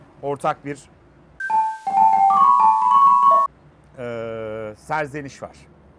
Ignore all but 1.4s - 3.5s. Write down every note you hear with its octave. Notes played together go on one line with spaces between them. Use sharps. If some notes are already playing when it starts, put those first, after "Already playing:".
Already playing: G6
A5
G5
A5
G5
D6
C#6
B5
A5
B5
C#6
C#6
B5
C#6
E5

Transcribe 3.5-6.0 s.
e, serzeniş var.